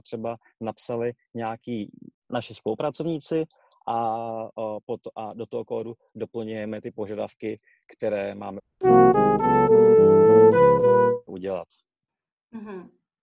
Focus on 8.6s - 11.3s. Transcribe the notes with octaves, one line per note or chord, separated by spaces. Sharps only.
C2 C3 F3 A#3 F#4
C2 C3 D#3 G#3 C4 G#4
C#2 C#3 F#3 B3 A4
B2 G3 A#3 A4
G2 E3 G3
A2 F3 A#3
C#2 C#3 F3 B4
A#2 G3 A#3 B4